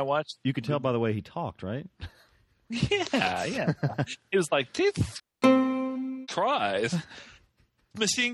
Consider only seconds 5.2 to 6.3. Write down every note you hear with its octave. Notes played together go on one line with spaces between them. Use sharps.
C4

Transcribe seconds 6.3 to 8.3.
Christ. Machine